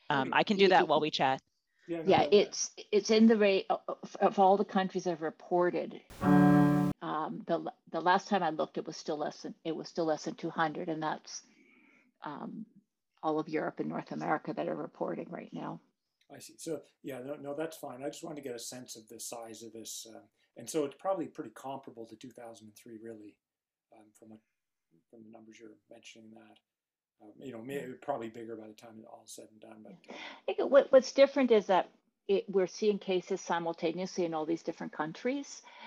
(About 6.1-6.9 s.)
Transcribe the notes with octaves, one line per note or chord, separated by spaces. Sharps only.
D3 F#3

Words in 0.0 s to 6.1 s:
Um, I can do that while we chat. Yeah, yeah it's it's in the rate of, of, all the countries I've reported.